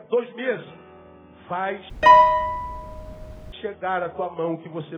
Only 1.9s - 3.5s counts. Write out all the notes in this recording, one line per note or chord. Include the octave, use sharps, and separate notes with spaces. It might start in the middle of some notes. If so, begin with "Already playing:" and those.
D#5 B5